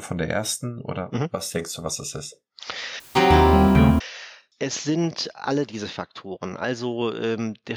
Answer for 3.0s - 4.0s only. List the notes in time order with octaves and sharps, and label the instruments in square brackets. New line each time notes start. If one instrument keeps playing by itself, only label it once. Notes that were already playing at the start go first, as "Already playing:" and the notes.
[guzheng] F#3 C4 D#4 [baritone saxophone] G4
[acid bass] D#2 [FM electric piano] D#3 [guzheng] E4 F4
[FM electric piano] G3
[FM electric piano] D#2 A3 [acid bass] C#3 [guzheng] G5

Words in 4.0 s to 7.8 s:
Es sind alle diese Faktoren. Also ähm, der